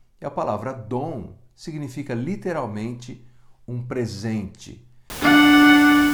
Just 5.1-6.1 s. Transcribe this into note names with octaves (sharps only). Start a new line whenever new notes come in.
D4 F#5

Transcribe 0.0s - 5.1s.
E a palavra dom significa literalmente um presente.